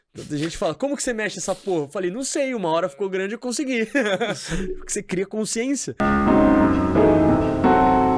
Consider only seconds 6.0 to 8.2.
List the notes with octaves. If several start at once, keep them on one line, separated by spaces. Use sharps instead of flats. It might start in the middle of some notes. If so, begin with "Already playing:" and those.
Already playing: C#2
C#3 F#3 C4 D#4
F#2
E3 A3 D#4 G#4
C3
F#3 C4 F#4 A4